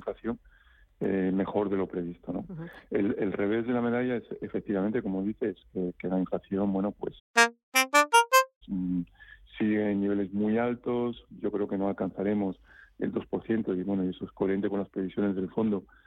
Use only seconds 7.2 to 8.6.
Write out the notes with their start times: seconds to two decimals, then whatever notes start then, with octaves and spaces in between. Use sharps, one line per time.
7.37 A#3
7.75 C4
7.94 D4
8.13 A#4
8.33 C5